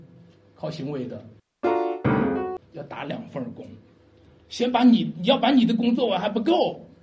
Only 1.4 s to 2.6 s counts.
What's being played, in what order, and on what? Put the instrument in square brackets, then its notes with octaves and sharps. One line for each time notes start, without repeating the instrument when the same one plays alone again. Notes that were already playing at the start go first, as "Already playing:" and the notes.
[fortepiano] D4 F4 F#4 A4 A#5
A1 D2 D3 D#3 G3 B3
F2 G#3
F#4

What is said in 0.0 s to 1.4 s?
靠行为的